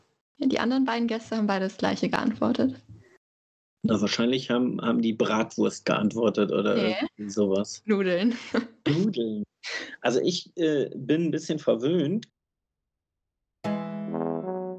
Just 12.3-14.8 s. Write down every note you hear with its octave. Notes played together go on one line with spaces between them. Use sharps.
E3 G#3
E2
F#3